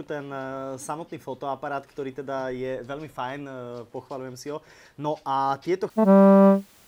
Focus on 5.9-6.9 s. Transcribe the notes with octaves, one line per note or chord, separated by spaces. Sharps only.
A3
G3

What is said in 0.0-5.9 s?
ten uh, samotný fotoaparát, ktorý teda je veľmi fajn, uh, pochvalujem si ho. No a tieto